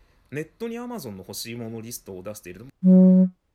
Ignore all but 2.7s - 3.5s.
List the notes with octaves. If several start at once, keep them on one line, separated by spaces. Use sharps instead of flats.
F#3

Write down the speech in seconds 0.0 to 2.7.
ネットに Amazon の欲しいものリストを出している。